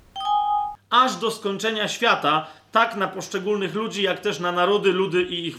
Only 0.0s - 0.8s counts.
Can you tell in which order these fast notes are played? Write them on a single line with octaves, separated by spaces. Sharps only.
G5 D#6 G#5